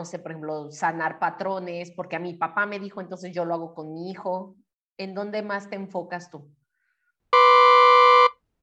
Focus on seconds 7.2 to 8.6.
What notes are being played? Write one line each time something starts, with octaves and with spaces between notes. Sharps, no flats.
B4 C6 D6